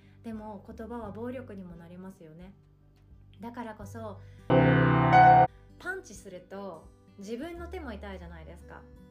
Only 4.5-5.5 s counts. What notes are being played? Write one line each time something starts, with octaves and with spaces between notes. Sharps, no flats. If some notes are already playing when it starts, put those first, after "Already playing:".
Already playing: D2 C3 E3
F#5